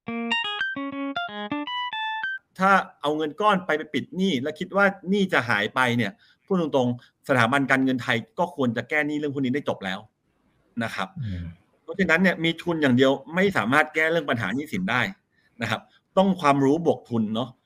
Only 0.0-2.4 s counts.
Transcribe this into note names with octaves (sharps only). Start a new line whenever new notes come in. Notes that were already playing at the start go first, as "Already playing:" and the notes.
A#3
A#5
G#4
G6
C#4
C#4
F5
G#3
D4
B5
A5
G6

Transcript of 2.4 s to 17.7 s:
ถ้าเอาเงินก้อนไปไปปิดหนี้แล้วคิดว่าหนี้จะหายไปเนี่ยพูดตรงๆ สถาบันการเงินไทยก็ควรจะแก้หนี้เรื่องพวกนี้ได้จบแล้วนะครับเพราะฉะนั้นเนี่ยมีทุนอย่างเดียวไม่สามารถแก้เรื่องปัญหาหนี้สินได้นะครับต้องความรู้บวกทุนเนาะ